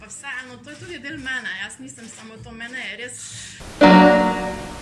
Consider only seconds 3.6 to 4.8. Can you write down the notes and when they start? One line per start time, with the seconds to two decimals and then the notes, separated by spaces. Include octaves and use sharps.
3.81 F#3 A#3 D4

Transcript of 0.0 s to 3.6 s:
pa vseeno, to je tudi del mene, jaz nisem samo to, mene je res.